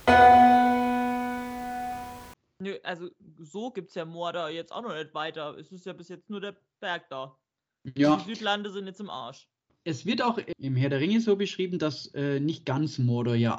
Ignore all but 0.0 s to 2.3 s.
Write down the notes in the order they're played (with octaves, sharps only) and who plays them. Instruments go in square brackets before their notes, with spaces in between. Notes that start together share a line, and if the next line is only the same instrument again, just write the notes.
[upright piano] B3 F#5